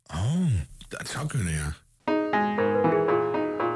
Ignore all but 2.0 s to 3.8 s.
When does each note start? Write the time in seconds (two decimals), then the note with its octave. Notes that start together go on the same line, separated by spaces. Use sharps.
2.08 D#4 G#4
2.33 G#3
2.58 G#2 A#4
2.75 B4
2.84 E3
2.92 G#4
3.08 A#2 G#4
3.34 D#4
3.60 A#2